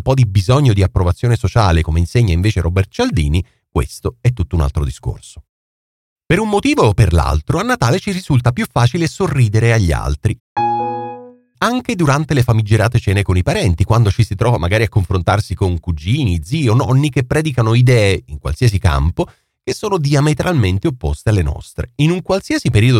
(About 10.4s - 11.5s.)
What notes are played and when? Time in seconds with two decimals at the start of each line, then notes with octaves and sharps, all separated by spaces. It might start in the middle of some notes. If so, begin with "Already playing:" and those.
10.57 A#2 G#5
10.79 B3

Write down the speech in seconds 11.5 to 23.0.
anche durante le famigerate cene con i parenti, quando ci si trova magari a confrontarsi con cugini, zii o nonni che predicano idee, in qualsiasi campo, che sono diametralmente opposte alle nostre. In un qualsiasi periodo